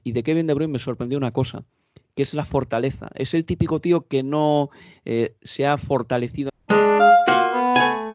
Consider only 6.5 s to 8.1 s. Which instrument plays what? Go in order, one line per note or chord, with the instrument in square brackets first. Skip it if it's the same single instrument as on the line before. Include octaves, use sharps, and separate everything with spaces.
[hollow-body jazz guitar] G#3 [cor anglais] D4
[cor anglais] F5
[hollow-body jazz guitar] A#3 F#4 [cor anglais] F4
[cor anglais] B3
[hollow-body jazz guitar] A3 G#5